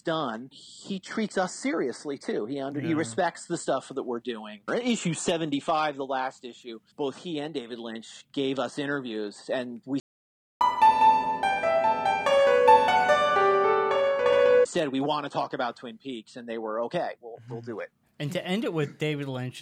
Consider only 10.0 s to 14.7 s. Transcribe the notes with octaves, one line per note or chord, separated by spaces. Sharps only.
B5
A5
A5
G5
E5
A5
G5
C#5
B4
A5
F#5
D5
G4
A4
C#5
B4
C#5
B4
B4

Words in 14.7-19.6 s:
said we want to talk about twin peaks. And they were okay we'll, we'll do it And to end it with David Lynch